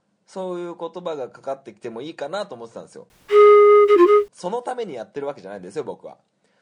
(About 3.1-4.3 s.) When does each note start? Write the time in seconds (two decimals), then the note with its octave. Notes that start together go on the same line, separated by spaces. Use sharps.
3.30 G#4
3.87 G#4
3.97 F4
4.06 G#4